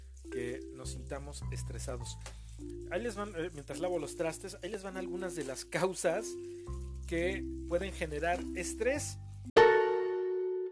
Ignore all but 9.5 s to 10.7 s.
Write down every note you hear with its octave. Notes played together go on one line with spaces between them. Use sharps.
F#4 A4 A#4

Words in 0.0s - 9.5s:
que nos sintamos estresados. Ahí les van, eh, mientras lavo los trastes, ahí les van algunas de las causas que pueden generar estrés,